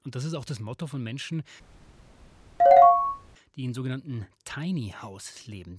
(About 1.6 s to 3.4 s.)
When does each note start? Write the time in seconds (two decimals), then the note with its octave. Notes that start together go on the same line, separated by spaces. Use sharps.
2.60 F5
2.66 C#5
2.71 F#5
2.77 F5
2.82 C#6